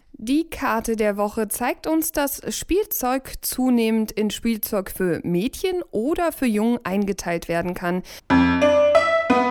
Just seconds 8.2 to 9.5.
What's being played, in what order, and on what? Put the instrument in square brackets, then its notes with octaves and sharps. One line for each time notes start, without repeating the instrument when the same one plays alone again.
[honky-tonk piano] F2
D4
E5
B3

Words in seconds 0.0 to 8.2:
Die Karte der Woche zeigt uns, dass Spielzeug zunehmend in Spielzeug für Mädchen oder für Jungen eingeteilt werden kann.